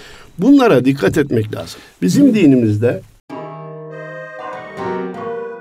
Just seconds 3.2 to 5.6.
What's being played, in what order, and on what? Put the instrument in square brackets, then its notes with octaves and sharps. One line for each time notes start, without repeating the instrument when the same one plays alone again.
[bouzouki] D#3 G3 E4 [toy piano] D4 G4 B5
[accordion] C5 D#5
[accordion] D#4 B4 C5 [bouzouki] D5 [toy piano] F#5 B5 C6
[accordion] D#2 D#5 C#6 [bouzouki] G3 A3
[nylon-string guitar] F#3 G4 [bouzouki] B3 C4 A#4 [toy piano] C6
[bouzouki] F3 G3 [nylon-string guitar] A#3 [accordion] B4 [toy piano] F5 C#6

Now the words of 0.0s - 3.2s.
Bunlara dikkat etmek lazım. Bizim dinimizde